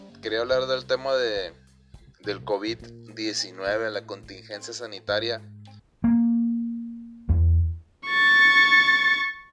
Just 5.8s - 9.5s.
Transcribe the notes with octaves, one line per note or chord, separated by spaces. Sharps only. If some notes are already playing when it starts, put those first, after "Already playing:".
A#3
E2
C#6 A6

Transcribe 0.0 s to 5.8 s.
quería hablar del tema de, del COVID-19, la contingencia sanitaria.